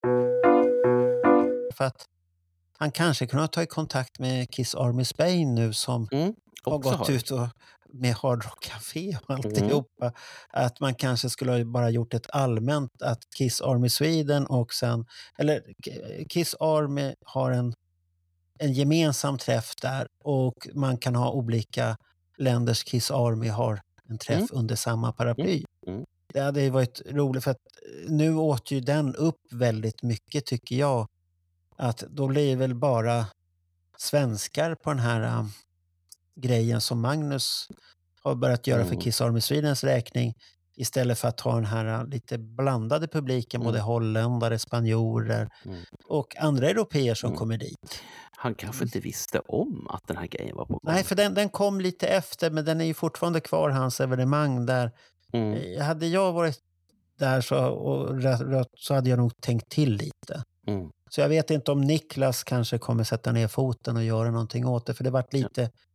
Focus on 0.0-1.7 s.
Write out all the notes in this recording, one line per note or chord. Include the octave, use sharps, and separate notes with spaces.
B2 B4
B3 D4 F4
B2
B3 D4 F4